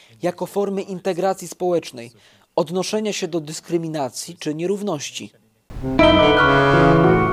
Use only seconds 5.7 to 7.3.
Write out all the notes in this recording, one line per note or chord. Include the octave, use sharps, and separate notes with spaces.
C3
F#2 D#4 E4 E5 D7 G7
D3 B4 D6
C#3 C#6 F6 F#6
E3 F4
A2 F#4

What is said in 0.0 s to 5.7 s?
jako formy integracji społecznej, odnoszenia się do dyskryminacji czy nierówności.